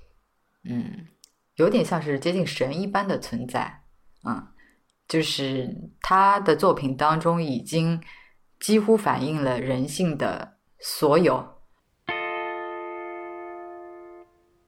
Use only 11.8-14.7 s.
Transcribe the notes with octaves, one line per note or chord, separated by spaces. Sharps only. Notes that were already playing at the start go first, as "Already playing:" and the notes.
F4 A4 D#5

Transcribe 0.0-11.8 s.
嗯，有点像是接近神一般的存在，嗯，就是他的作品当中已经几乎反映了人性的所有